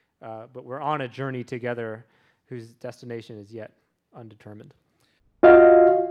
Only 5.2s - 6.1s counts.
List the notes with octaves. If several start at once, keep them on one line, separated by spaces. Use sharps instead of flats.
F4 F#4 D#5 F5